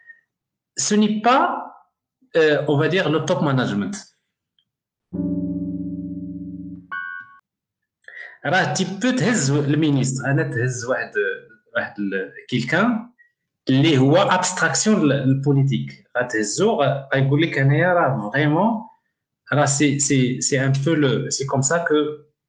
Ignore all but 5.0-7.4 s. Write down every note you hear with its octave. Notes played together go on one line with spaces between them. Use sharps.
E2 A2 F3 G3 C#4 D4
C#6 F#6 G6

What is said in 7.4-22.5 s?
راه تي بو تهز المينيستر انا اللي هو ابستراكسيون البوليتيك غتهزو غيقول لك انايا راه فريمون راه سي سي سي ان بو لو سي كوم سا كو